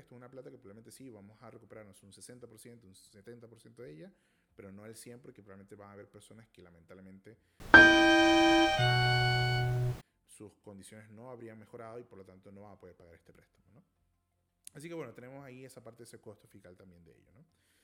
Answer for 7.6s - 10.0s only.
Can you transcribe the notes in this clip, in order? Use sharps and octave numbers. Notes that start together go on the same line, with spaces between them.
E4 D#5 G5 G6
B2 F#5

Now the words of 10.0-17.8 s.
sus condiciones no habrían mejorado y por lo tanto no van a poder pagar este préstamo, ¿no? Así que bueno, tenemos ahí esa parte de ese costo fiscal también de ello, ¿no?